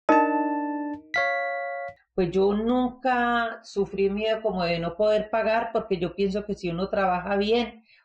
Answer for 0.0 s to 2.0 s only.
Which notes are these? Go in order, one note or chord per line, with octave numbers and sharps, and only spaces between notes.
D4 D#4 A#4 D#5 A5
C#5 F5 B6